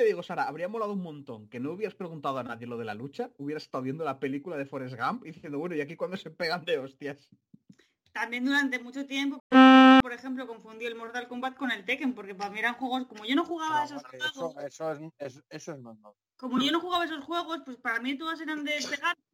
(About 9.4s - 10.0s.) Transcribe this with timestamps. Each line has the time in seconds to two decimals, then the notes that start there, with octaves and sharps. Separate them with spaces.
9.53 C4